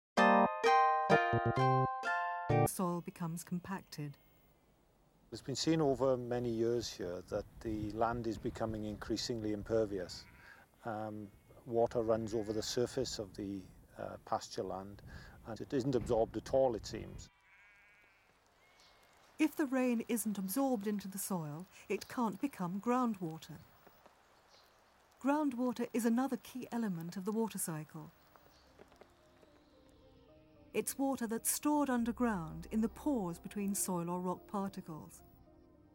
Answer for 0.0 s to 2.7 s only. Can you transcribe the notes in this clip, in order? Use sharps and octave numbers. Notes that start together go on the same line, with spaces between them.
G3 A#3 C5 D#5 A5 D#6
A#4 D#5 G5 C6
D#3 G3 F4 A#4 D#5 G5
A#2
A#2
C3 C5 G5 C6
C5 F5 A5
A#2 D3 D#4 G4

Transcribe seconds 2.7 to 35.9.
soil becomes compacted. It's been seen over many years here that the land is becoming increasingly impervious. Um, water runs over the surface of the uh, pasture land and it isn't absorbed at all, it seems. If the rain isn't absorbed into the soil, it can't become groundwater. Groundwater is another key element of the water cycle. It's water that's stored underground in the pores between soil or rock particles.